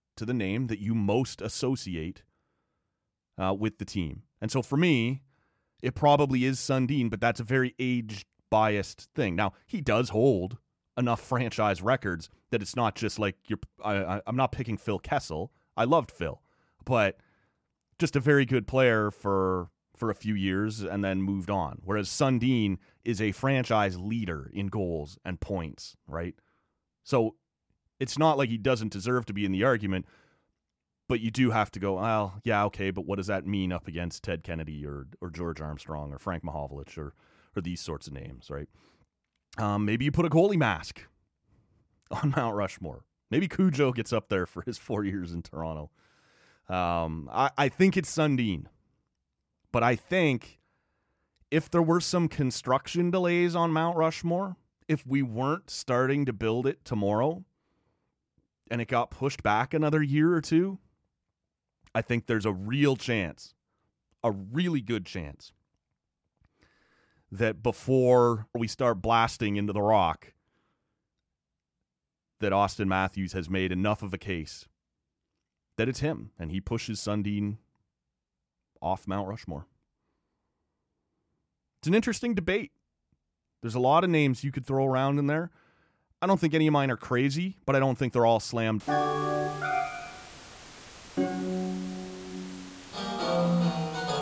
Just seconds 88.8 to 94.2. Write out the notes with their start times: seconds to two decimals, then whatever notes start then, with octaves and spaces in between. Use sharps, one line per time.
88.88 D3 F#4 G4 D5 D6 G#6
89.62 F5 F#5 D6 D#6
91.17 F#3 C#4 F#4
92.93 G3 G#3 A#3 G4
93.18 D#3 F3 G#3 B3 C#4 E4
93.38 A#1
93.61 D#3 E3
93.94 B4 F#5 A#5 C6
94.08 D2 C#3 B3 G#4 G#5 A5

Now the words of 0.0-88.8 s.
to the name that you most associate uh, with the team. And so for me, it probably is Sundin, but that's a very age biased thing. Now, he does hold enough franchise records that it's not just like you're. I, I'm not picking Phil Kessel. I loved Phil, but just a very good player for for a few years and then moved on. Whereas Sundin is a franchise leader in goals and points, right? So it's not like he doesn't deserve to be in the argument, but you do have to go, well, yeah, okay, but what does that mean up against Ted Kennedy or or George Armstrong or Frank Mahovlich or or these sorts of names, right? Um, maybe you put a goalie mask on Mount Rushmore. Maybe Cujo gets up there for his four years in Toronto. Um, I, I think it's Sundin. But I think if there were some construction delays on Mount Rushmore, if we weren't starting to build it tomorrow and it got pushed back another year or two, I think there's a real chance, a really good chance, that before we start blasting into the rock, that Auston Matthews has made enough of a case that it's him and he pushes Sundin off Mount Rushmore. It's an interesting debate. There's a lot of names you could throw around in there. I don't think any of mine are crazy, but I don't think they're all slam